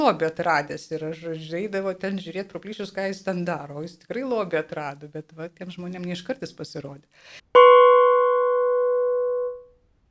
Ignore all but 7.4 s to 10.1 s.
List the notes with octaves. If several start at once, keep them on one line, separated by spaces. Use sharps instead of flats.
B4 C6 C#6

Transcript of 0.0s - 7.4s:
lobį atradęs ir aš žaidavo ten žiūrėti pro plyšius, ką jis ten daro, o jis tikrai lobį atrado, bet va, tiem žmonėms neiškartis pasirodė.